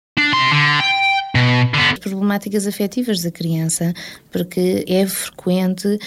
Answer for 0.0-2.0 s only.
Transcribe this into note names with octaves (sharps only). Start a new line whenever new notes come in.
D4
C3 C6
D3
G5
B2
D3 B3